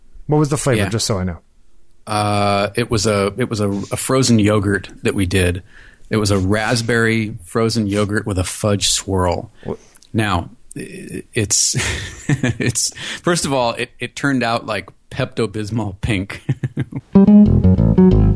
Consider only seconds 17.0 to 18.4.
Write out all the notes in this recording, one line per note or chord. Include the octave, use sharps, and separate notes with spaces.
G3
G#3
E1
F#2
A1
F#3
G#1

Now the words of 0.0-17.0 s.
What was the flavor? Yeah. Just so I know. Uh, it was a it was a, a frozen yogurt that we did. It was a raspberry frozen yogurt with a fudge swirl. What? Now, it's it's first of all, it, it turned out like Pepto Bismol pink